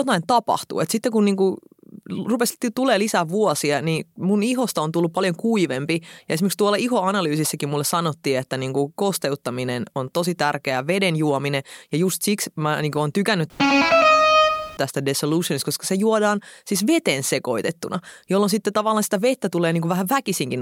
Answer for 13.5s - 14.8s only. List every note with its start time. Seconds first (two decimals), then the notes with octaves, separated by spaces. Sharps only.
13.60 C#4
13.71 C#4
13.81 E4
13.92 E5
14.02 D#5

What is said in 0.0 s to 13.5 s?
jotain tapahtuu. Sitten kun niinku rupesi tulee lisää vuosia, niin mun ihosta on tullut paljon kuivempi. Ja esimerkiksi tuolla ihoanalyysissäkin mulle sanottiin, että niin kuin kosteuttaminen on tosi tärkeää, veden juominen. Ja just siksi mä niin kuin olen tykännyt